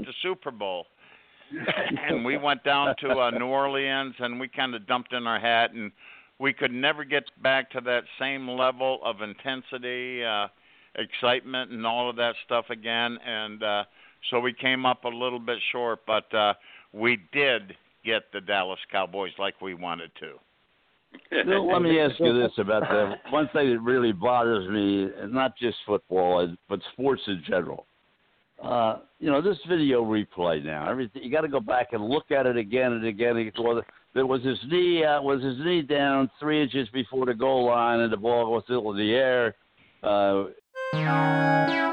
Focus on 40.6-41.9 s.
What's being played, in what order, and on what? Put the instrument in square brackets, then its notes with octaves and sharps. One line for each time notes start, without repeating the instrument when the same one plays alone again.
[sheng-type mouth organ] C5 G6
[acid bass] D#3
[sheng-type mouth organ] C#4 F#5 G#5
[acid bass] E4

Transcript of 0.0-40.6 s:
the Super Bowl. and we went down to uh, New Orleans and we kind of dumped in our hat and we could never get back to that same level of intensity, uh excitement and all of that stuff again and uh so we came up a little bit short but uh we did get the Dallas Cowboys like we wanted to. Bill, let me ask you this about the one thing that really bothers me, and not just football, but sports in general. Uh, you know, this video replay now, everything you got to go back and look at it again and again. And well, there was his knee, uh, was his knee down three inches before the goal line, and the ball was still in the air. Uh,